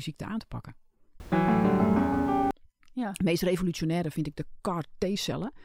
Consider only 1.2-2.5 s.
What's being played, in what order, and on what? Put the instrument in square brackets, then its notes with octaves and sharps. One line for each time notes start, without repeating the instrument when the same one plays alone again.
[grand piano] E3 [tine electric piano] F#3
[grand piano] A2
[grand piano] D3 [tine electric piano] G3
[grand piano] F#2 [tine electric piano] A3
[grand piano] E2 [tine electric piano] C#4
[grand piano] E2
G4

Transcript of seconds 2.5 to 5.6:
Ja, Het meest revolutionaire vind ik de CAR-T-cellen.